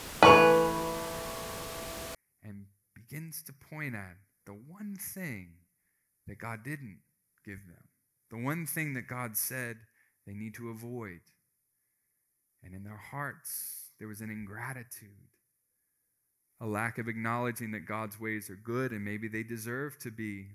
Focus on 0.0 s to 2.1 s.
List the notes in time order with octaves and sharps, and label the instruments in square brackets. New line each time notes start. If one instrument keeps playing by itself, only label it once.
[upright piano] E3 A3 [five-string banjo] B4 [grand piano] G#5 C#6 F7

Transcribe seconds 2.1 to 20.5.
and begins to point at the one thing that God didn't give them the one thing that God said they need to avoid. And in their hearts, there was an ingratitude, a lack of acknowledging that God's ways are good and maybe they deserve to be